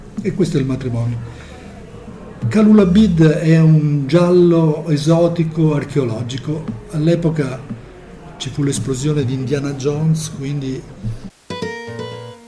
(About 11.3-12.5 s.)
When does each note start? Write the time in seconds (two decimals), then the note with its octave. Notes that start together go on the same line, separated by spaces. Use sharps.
11.50 B4
11.62 A#3 A#4
11.87 A#2
11.99 B4
12.11 A#3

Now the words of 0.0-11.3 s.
e questo è il matrimonio. Kalulabid è un giallo esotico archeologico, all'epoca ci fu l'esplosione di Indiana Jones, quindi